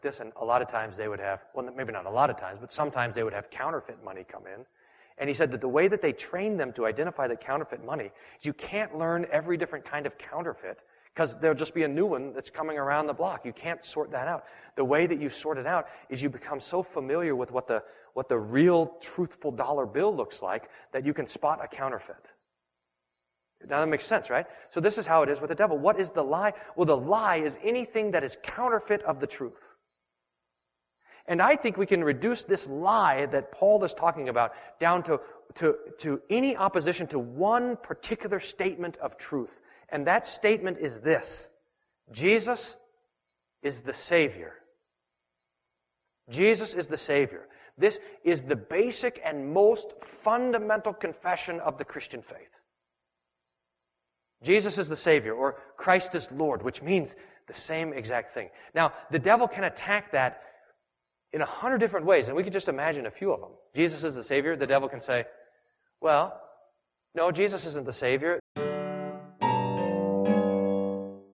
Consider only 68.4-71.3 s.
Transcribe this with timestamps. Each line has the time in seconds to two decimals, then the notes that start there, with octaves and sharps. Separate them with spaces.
68.56 D3 F#3
69.41 G2 B2 A5 A#5
69.77 F3
70.25 G#3 C#5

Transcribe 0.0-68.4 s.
this. And a lot of times they would have, well, maybe not a lot of times, but sometimes they would have counterfeit money come in. And he said that the way that they train them to identify the counterfeit money is you can't learn every different kind of counterfeit because there'll just be a new one that's coming around the block. You can't sort that out. The way that you sort it out is you become so familiar with what the, what the real truthful dollar bill looks like that you can spot a counterfeit. Now that makes sense, right? So this is how it is with the devil. What is the lie? Well, the lie is anything that is counterfeit of the truth. And I think we can reduce this lie that Paul is talking about down to, to, to any opposition to one particular statement of truth. And that statement is this. Jesus is the Savior. Jesus is the Savior. This is the basic and most fundamental confession of the Christian faith. Jesus is the Savior, or Christ is Lord, which means the same exact thing. Now, the devil can attack that in a hundred different ways, and we can just imagine a few of them. Jesus is the Savior. The devil can say, well, no, Jesus isn't the Savior.